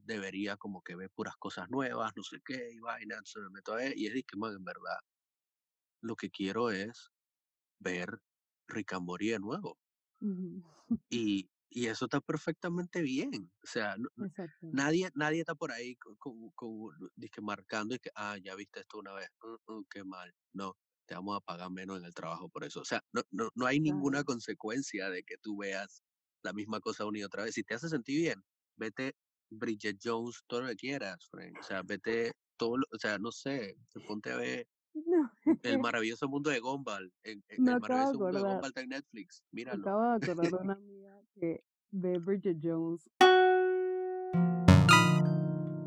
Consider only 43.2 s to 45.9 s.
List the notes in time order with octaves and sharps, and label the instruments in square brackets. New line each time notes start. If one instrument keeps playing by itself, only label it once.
[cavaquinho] F#4 [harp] F#5
[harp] F3 A#3
[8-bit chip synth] F#2 [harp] A#2 D3
[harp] A3 D#4 F4 [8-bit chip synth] B5 D#6 F6
[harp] G6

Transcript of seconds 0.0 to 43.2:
debería como que ver puras cosas nuevas, no sé qué, y vaina, me meto a ver y es que, man, en verdad, lo que quiero es ver Rick and Morty de nuevo. y, y eso está perfectamente bien. O sea, nadie, nadie está por ahí con, marcando y que, ah, ya viste esto una vez, mm, qué mal. No, te vamos a pagar menos en el trabajo por eso. O sea, no, no, no hay ninguna consecuencia de que tú veas la misma cosa una y otra vez. Si te hace sentir bien, vete Bridget Jones todo lo que quieras, Frank. O sea, vete todo, o sea, no sé, ponte a ver el maravilloso mundo de Gumball. En, el maravilloso mundo de Gumball está en Netflix. Míralo. acabo de acordar una que ve Bridget Jones.